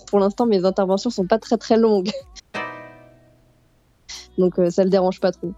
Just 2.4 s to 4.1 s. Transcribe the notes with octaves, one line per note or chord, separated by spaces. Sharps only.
B2 D#4 E4 C5 D5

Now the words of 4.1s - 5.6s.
Donc ça le dérange pas trop.